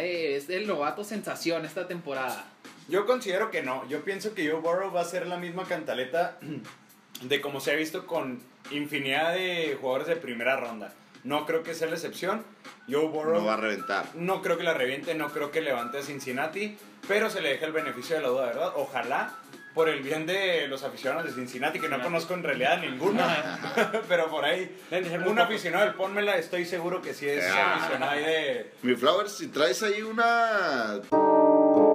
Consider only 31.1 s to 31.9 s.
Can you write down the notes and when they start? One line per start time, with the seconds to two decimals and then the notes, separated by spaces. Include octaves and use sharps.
31.11 D3 G3 D#4 G4
31.74 D3 F3 G#3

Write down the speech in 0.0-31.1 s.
eh? Es el novato sensación esta temporada. Yo considero que no. Yo pienso que Joe Burrow va a ser la misma cantaleta de como se ha visto con infinidad de jugadores de primera ronda. No creo que sea la excepción. Joe Burrow No va a reventar. no creo que la reviente, no creo que levante a Cincinnati, pero se le deja el beneficio de la duda, ¿verdad? Ojalá, por el bien de los aficionados de Cincinnati, que no conozco en realidad ninguno, pero por ahí, un aficionado del Pónmela, estoy seguro que sí es Ah. aficionado ahí de... Mi Flowers, si traes ahí una.